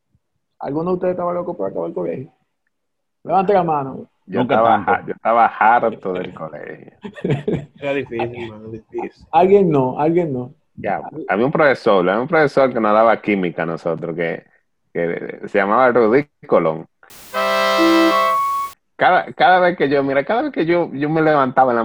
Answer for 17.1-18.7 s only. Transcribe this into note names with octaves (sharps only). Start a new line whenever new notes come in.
G3 C5 E5
E4
C#6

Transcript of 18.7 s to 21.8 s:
cada, cada vez que yo, mira, cada vez que yo, yo me levantaba en la